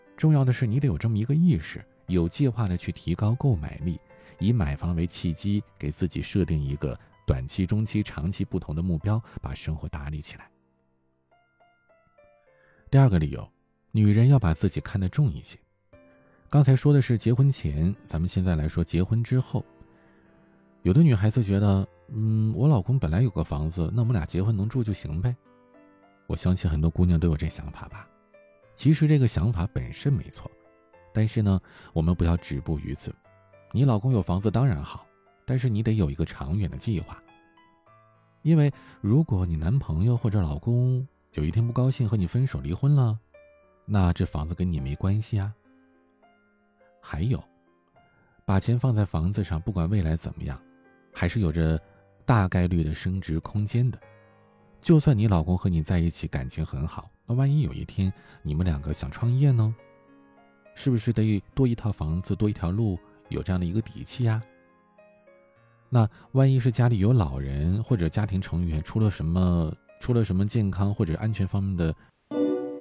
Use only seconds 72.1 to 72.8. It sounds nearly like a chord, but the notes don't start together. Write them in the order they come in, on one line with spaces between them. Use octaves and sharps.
D4 B4 F#4